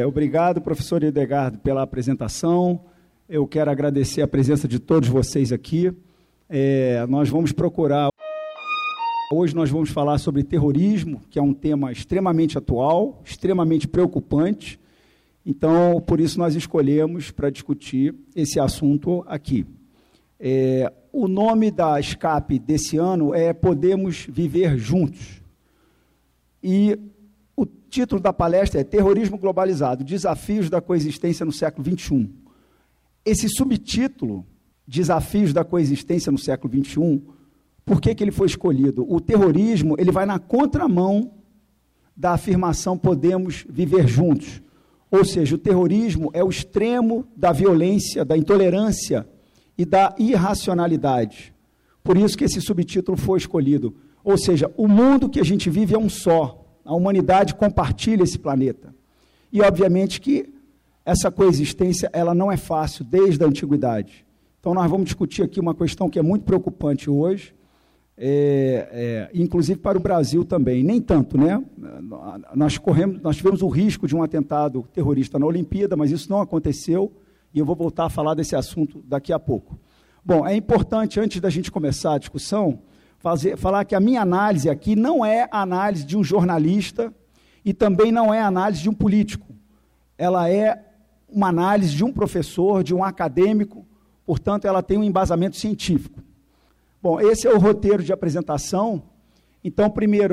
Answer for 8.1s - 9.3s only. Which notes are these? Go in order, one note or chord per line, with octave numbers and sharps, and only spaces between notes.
D#5
D#6
A#5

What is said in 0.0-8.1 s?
obrigado, professor Edegardo, pela apresentação. Eu quero agradecer a presença de todos vocês aqui. É, nós vamos procurar,